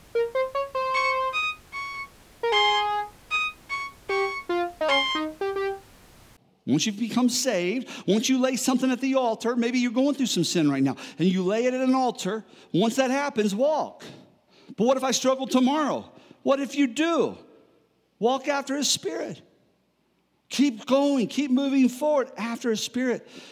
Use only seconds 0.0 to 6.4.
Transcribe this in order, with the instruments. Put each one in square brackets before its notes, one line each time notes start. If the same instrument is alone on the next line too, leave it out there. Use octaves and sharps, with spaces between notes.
[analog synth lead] A#4
C5
C#5
C5
[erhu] C#6
D#6
C#6
[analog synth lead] A#4
[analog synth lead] G#4 [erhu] C6
[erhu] D#6
C#6
[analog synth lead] G4 [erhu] C#6
[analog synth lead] F4
D#4
[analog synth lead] C#4 [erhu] C6
[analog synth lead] D#4
G4
G4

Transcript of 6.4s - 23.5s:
Once you've become saved, once you lay something at the altar, maybe you're going through some sin right now, and you lay it at an altar. Once that happens, walk. But what if I struggle tomorrow? What if you do? Walk after His Spirit. Keep going, keep moving forward after His Spirit.